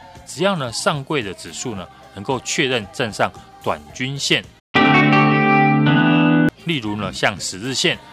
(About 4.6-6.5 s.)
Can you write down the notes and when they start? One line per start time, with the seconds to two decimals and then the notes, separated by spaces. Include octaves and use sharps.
4.75 D3 A3 C4 G4
4.94 F#4
5.13 G4
5.31 G4
5.86 E3 B3 D4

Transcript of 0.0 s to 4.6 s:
只要呢上柜的指数呢能够确认站上短均线，